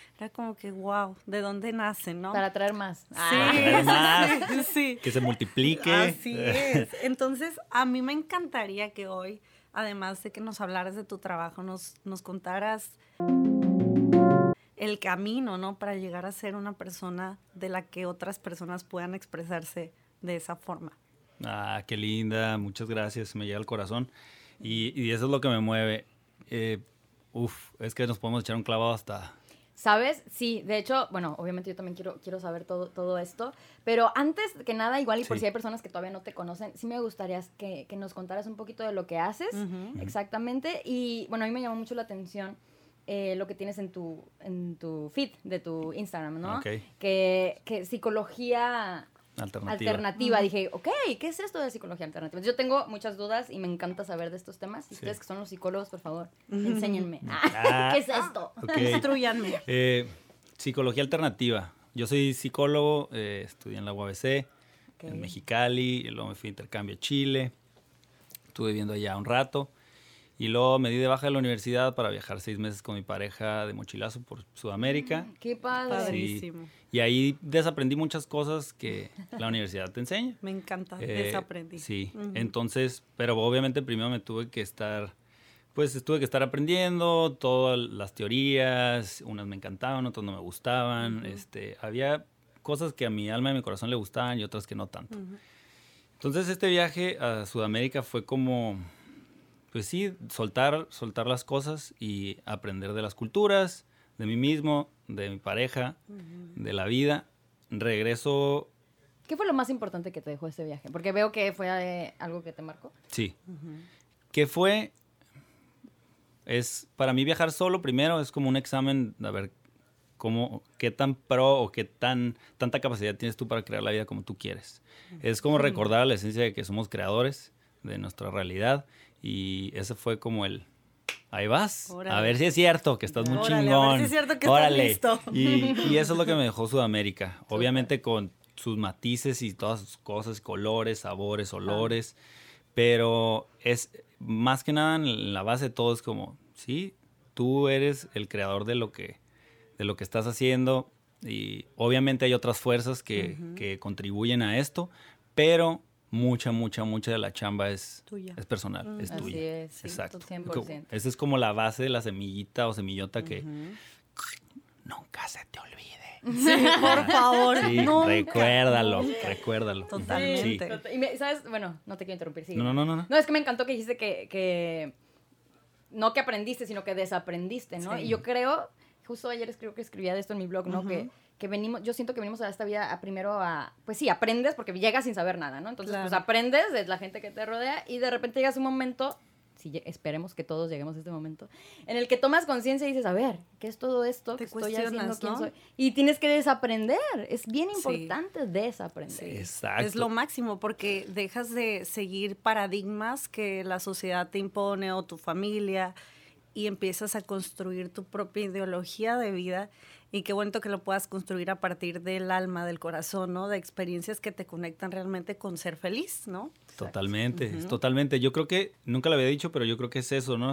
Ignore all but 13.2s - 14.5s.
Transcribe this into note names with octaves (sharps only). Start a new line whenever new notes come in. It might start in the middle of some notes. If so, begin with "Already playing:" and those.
Already playing: F3 F4
C4
G#3
F#3
A#2
C#4
F#3 F4
C#3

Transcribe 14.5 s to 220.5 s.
el camino, ¿no? Para llegar a ser una persona de la que otras personas puedan expresarse de esa forma. Ah, qué linda, muchas gracias, me llega al corazón. Y, eso es lo que me mueve. Eh, uf, es que nos podemos echar un clavado hasta... ¿Sabes? Sí, de hecho, bueno, obviamente yo también quiero, quiero saber todo, todo esto, pero antes que nada, igual y por si hay personas que todavía no te conocen, sí me gustaría que, nos contaras un poquito de lo que haces, exactamente, y bueno, a mí me llamó mucho la atención eh, lo que tienes en tu, en tu feed de tu Instagram, ¿no? Que, que psicología alternativa. Dije, ok, ¿qué es esto de psicología alternativa? Yo tengo muchas dudas y me encanta saber de estos temas. Y ustedes que son los psicólogos, por favor, enséñenme. Ah, ¿Qué es esto? Instruyanme. Eh, psicología alternativa. Yo soy psicólogo, eh, estudié en la UABC, en Mexicali, y luego me fui a intercambio a Chile. Estuve viviendo allá un rato. Y luego me di de baja de la universidad para viajar seis meses con mi pareja de mochilazo por Sudamérica. Mm, ¡Qué padrísimo! Y ahí desaprendí muchas cosas que la universidad te enseña. Me encanta, eh, desaprendí. Sí, entonces, pero obviamente primero me tuve que estar, pues tuve que estar aprendiendo todas las teorías, unas me encantaban, otras no me gustaban, este, había cosas que a mi alma y a mi corazón le gustaban y otras que no tanto. Entonces este viaje a Sudamérica fue como pues sí, soltar, soltar las cosas y aprender de las culturas, de mí mismo, de mi pareja, de la vida. Regreso. ¿Qué fue lo más importante que te dejó ese viaje? Porque veo que fue eh, algo que te marcó. Sí. ¿Qué fue? Es para mí viajar solo primero es como un examen a ver cómo qué tan pro o qué tan tanta capacidad tienes tú para crear la vida como tú quieres. Es como recordar la esencia de que somos creadores de nuestra realidad y ese fue como el ahí vas. A ver si es cierto que estás muy chingón. A ver si es cierto que estás listo. Y, eso es lo que me dejó Sudamérica. Obviamente con sus matices y todas sus cosas, colores, sabores, olores. Pero es más que nada en la base de todo es como, sí, tú eres el creador de lo que, de lo que estás haciendo. Y obviamente hay otras fuerzas que, que contribuyen a esto, pero mucha, mucha, mucha de la chamba es, tuya. es personal, es tuya. Así es, Exacto. 100%. Esa es como la base de la semillita o semillota que nunca se te olvide. Sí, por favor. Sí, recuérdalo, recuérdalo. Totalmente. Y ¿Sabes? Bueno, no te quiero interrumpir. Sigue. No, no, no, no. No, es que me encantó que dijiste que, que no que aprendiste, sino que desaprendiste, ¿no? Y yo creo, justo ayer creo que escribía de esto en mi blog, ¿no? Que que venimos, yo siento que venimos a esta vida a primero a, pues sí, aprendes porque llegas sin saber nada, ¿no? Entonces, pues aprendes de la gente que te rodea y de repente llegas a un momento, si esperemos que todos lleguemos a este momento, en el que tomas conciencia y dices, a ver, ¿qué es todo esto? Te estoy haciendo? ¿Quién soy? Y tienes que desaprender. Es bien importante desaprender. Exacto. Es lo máximo porque dejas de seguir paradigmas que la sociedad te impone o tu familia y empiezas a construir tu propia ideología de vida y qué bonito que lo puedas construir a partir del alma, del corazón, ¿no? De experiencias que te conectan realmente con ser feliz, ¿no? Totalmente, totalmente. Yo creo que, nunca lo había dicho, pero yo creo que es eso, ¿no?